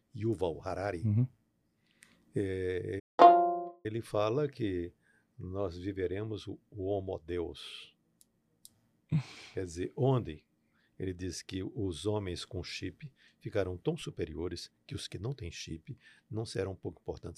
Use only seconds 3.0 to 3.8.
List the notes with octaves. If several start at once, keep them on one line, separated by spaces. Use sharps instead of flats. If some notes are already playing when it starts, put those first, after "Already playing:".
F3 F#3 F4